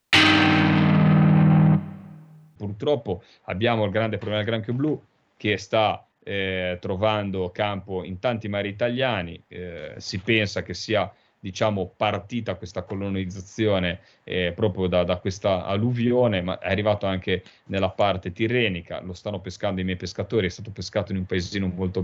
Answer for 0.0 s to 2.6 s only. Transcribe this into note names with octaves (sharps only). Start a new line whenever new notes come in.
G2 D#3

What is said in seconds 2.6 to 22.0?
Purtroppo abbiamo il grande problema del granchio blu che sta eh, trovando campo in tanti mari italiani. Eh, si pensa che sia diciamo, partita questa colonizzazione eh, proprio da, da, questa alluvione, ma è arrivato anche nella parte tirrenica, lo stanno pescando i miei pescatori, è stato pescato in un paesino molto